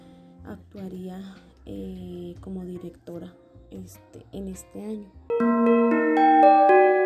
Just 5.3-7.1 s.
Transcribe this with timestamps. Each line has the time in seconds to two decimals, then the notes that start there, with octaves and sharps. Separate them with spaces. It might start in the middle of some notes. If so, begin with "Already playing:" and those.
Already playing: A#4
5.40 A#3
5.66 A#4
5.91 D#4
6.17 G5
6.43 D5
6.69 F#4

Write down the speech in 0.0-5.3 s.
actuaría eh, como directora este, en este año?